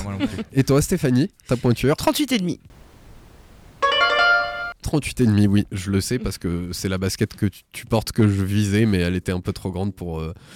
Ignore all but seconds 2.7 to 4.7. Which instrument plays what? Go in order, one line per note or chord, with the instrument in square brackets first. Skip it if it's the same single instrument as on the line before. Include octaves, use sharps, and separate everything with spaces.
[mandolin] C#5
D5
F5
D5
F5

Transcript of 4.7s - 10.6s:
38 et demi, oui, je le sais parce que c'est la basket que tu, tu portes que je visais, mais elle était un peu trop grande pour, euh,